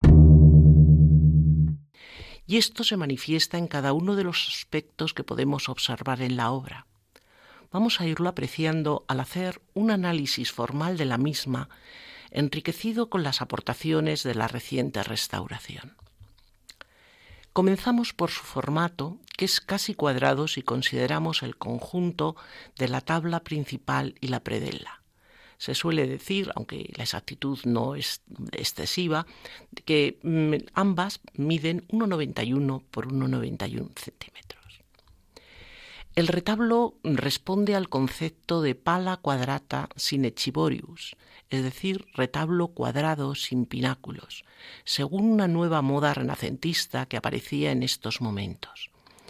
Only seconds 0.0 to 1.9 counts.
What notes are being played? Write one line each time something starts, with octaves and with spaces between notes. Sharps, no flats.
D#2 D3